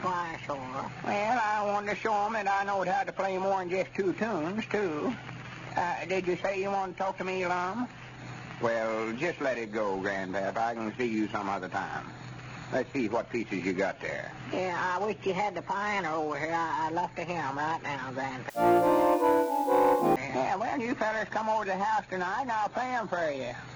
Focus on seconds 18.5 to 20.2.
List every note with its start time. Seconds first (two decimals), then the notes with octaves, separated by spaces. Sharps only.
18.57 A#2 F3 A#3 D4 D5 F5
18.81 D4 D#4 F4 C5 D5
19.20 D4 E4 B4
19.47 C#4 D4
19.68 C#4 D4 F#4 B4 C5
20.01 D#3 G#3 A#3 C4 F4